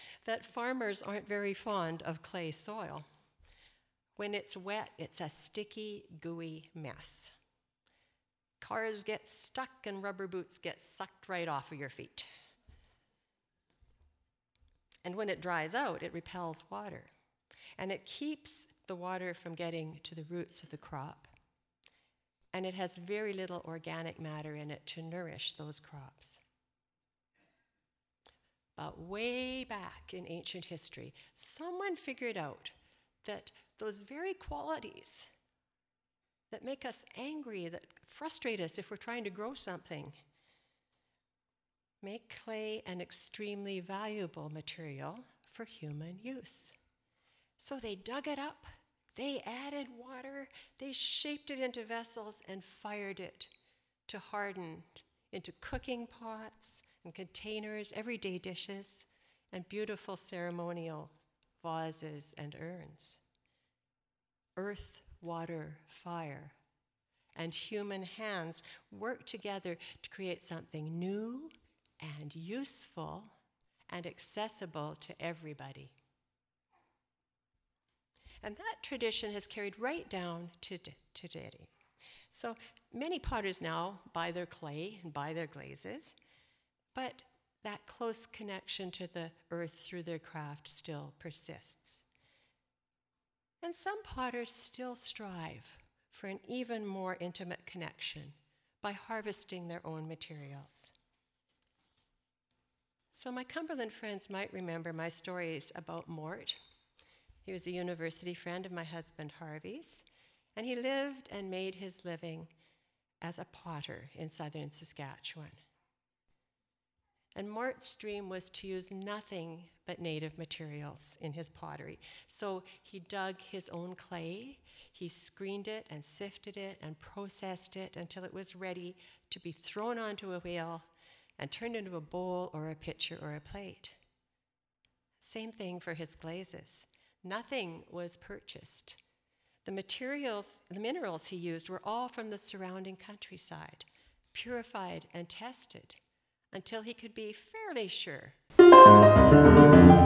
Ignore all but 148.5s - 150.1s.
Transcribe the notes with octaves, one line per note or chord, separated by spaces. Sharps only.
F4
C5
G#2
D#5
C2
D3
E1
D3
F2
G5